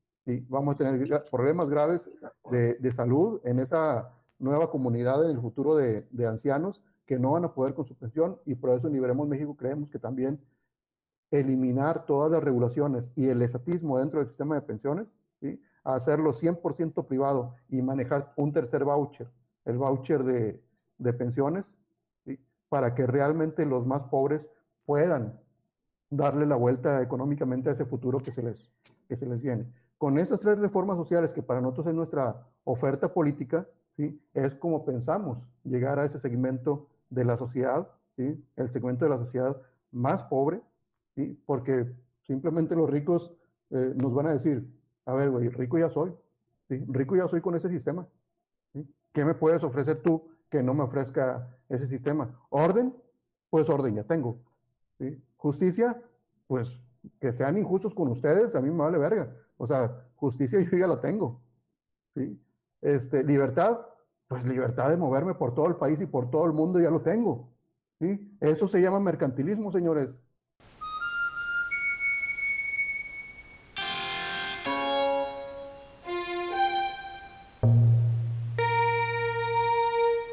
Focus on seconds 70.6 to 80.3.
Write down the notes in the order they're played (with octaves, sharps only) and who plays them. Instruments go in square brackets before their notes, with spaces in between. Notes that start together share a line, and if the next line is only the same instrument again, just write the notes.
[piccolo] D#6
F6
F6
C#7
[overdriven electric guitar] F4 G4
[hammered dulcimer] C#3 [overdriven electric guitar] C#5
[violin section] F4
G5
[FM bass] A#2
[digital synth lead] A#4